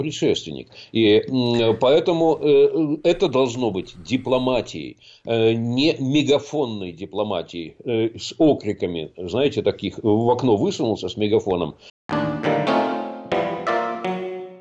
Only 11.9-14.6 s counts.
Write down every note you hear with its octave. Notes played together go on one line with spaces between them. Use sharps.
A1 D#2 D4
A2 D3 D#3 G3 A#3
A3 C4 C#4 D#4 F4
E3 F3 G3 B3
A#3 F4 D5 E5
F#3